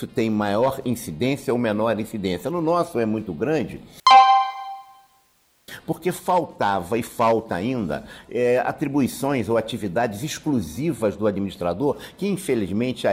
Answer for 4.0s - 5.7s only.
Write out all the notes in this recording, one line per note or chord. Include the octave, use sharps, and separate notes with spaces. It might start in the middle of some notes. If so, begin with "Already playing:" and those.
G5 C6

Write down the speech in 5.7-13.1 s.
porque faltava e falta ainda é, atribuições ou atividades exclusivas do administrador, que infelizmente a